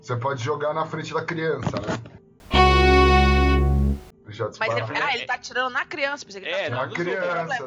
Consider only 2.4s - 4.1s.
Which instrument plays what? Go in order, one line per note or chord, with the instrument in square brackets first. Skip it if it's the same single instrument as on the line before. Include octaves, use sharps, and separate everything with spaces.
[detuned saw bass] C#2 [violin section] F#4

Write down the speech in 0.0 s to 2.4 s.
Você pode jogar na frente da criança, né?